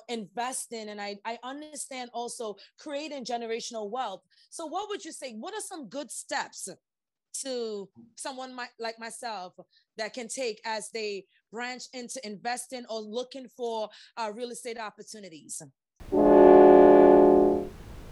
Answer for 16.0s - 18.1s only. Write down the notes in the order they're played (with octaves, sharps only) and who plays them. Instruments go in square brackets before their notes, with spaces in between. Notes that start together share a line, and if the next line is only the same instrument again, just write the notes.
[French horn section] F3 G#3 D4 F#4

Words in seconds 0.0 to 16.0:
investing and I, I understand also creating generational wealth. So, what would you say? What are some good steps to someone my, like myself that can take as they branch into investing or looking for uh, real estate opportunities?